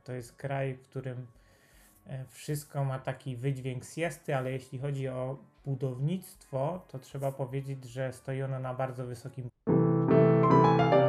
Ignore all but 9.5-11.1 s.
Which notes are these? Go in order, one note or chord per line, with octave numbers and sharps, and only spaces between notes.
C3 E3 A3
C3 E3 A3
C6
C3 E3 A3 B5
G#5
F5
C3 D5